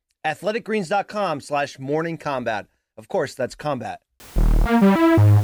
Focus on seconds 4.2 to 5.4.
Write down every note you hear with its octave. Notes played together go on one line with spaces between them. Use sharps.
D#1
A#3
G3
E4
G#2